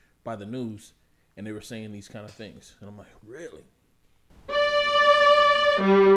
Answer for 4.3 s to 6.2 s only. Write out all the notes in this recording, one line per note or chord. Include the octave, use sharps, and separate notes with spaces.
D5
G3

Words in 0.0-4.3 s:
by the news, and they were saying these kind of things. And I'm like, really?